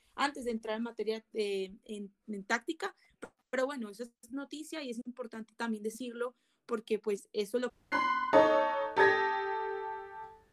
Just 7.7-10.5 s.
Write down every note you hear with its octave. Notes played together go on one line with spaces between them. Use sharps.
B5 C6 F#6 C7
D#4 A4 C#5 D#5
G4 A4 D#6 G#6 A#6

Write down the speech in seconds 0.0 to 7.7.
antes de entrar en materia de, en, táctica. Pero bueno, eso es noticia y es importante también decirlo porque pues eso es lo